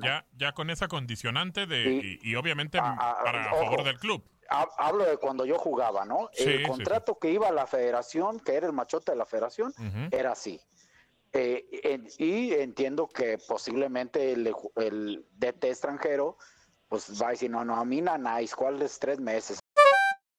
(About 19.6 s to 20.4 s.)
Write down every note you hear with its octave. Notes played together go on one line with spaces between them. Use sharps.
D5
C#5
G5